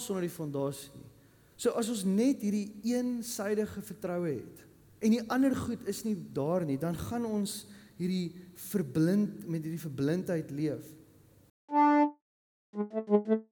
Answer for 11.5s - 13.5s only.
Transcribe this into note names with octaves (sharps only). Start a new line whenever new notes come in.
D4
G#3
A3
G#3
A3